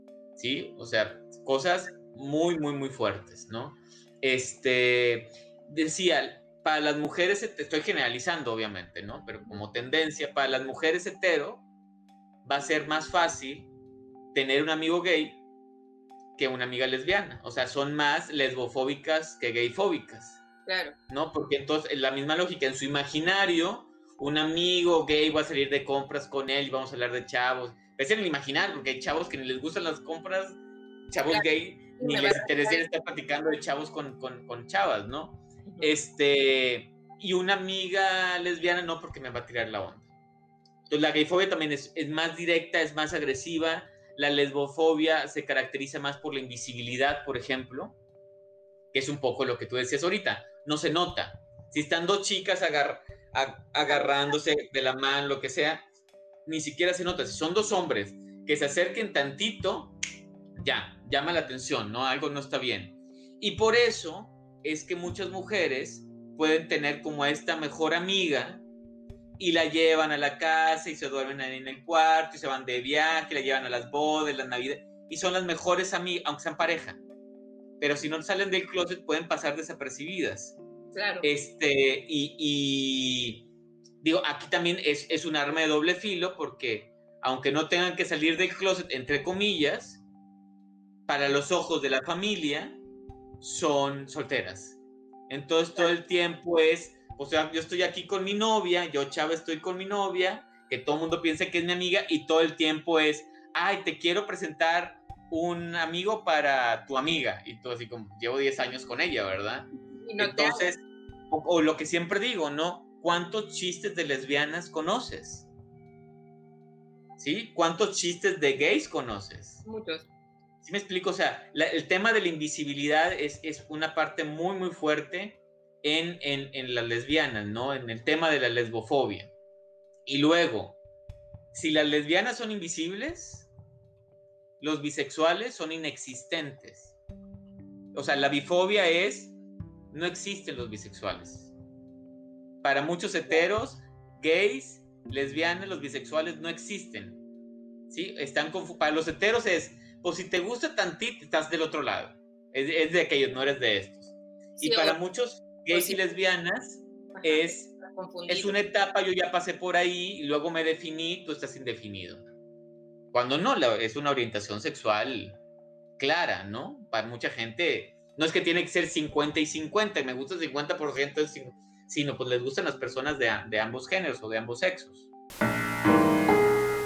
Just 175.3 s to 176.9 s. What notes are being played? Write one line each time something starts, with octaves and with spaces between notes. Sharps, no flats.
A#1
G#2 E3 G3 A#3
B1 G#4